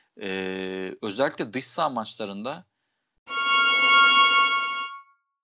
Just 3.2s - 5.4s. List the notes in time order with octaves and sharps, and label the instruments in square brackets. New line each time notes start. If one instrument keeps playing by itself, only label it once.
[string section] C#6 F6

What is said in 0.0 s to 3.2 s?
e, özellikle dış saha maçlarında